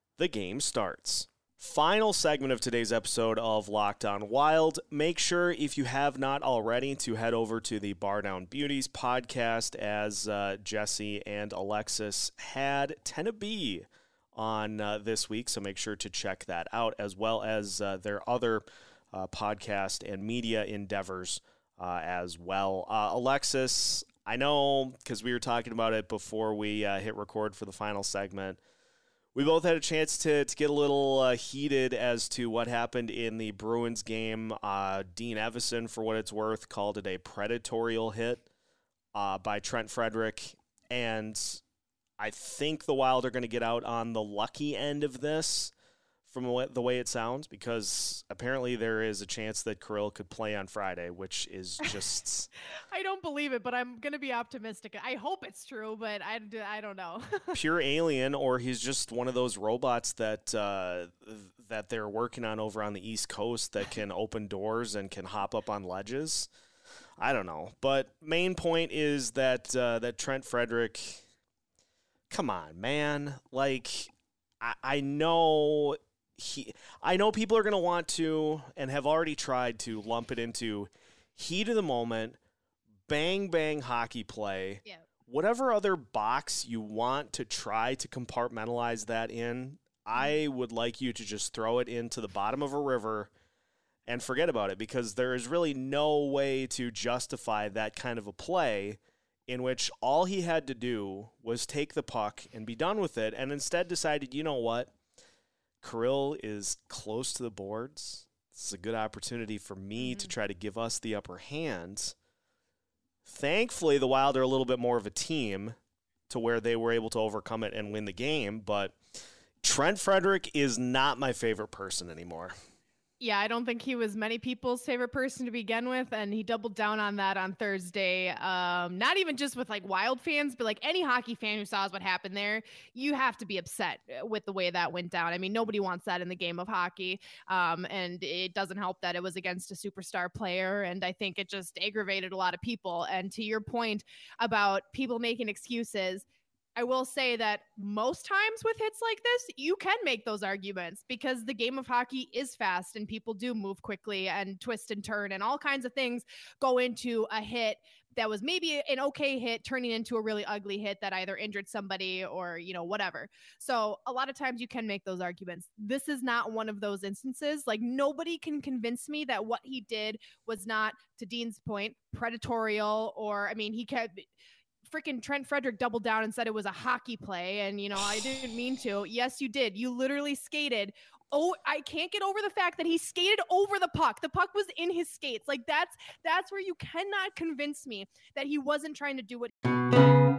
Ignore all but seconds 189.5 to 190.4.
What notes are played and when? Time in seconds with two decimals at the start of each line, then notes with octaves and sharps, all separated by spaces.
189.65 B2
189.93 C#3 B3